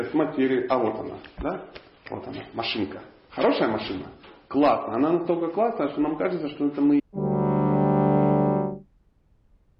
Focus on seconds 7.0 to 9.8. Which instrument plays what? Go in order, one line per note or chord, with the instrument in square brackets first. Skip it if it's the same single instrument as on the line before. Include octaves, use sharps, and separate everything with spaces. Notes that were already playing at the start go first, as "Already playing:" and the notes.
[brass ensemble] D2 D3 F#3 G3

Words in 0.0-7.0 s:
с материей, а вот она, да, вот она, машинка. Хорошая машина? Классно. Она настолько классная, что нам кажется, что это мы